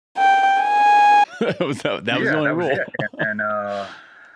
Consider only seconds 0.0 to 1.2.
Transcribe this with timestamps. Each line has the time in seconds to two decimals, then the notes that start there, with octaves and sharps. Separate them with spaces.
0.18 G5
0.63 G#5